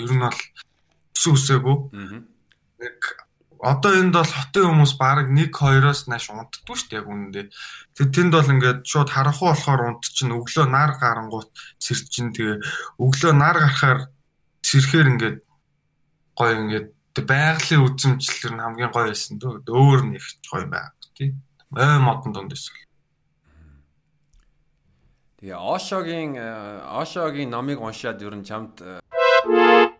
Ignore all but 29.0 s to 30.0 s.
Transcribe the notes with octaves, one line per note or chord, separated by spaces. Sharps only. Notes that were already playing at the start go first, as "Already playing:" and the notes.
B4 C5 E5
A#3 F4 G#4 A4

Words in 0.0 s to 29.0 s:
Ер нь бол өсөө өсөөгөө. Нэг одоо энд бол хотын хүмүүс баг 1 2-оос нааш унтдаггүй шүү дээ яг үнэндээ. Тэг тэнд бол ингээд шууд харанхуй болохоор унтчихна. Өглөө нар гарангуут сэрчин тэгээ өглөө нар гарахаар сэрхээр ингээд гоё ингээд байгалийн үзэмжлэл нь хамгийн гоё байсан дөө. Өөр нэг гоё байг тий. Ой модон дунд эсвэл. Тэгээ Ошогийн Ошогийн номыг уншаад ер нь чамд